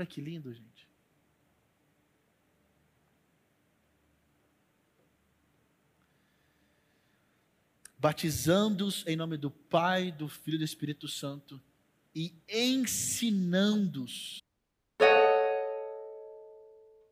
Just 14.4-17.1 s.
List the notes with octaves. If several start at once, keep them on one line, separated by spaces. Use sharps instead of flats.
A4 C#5 D#5 F#5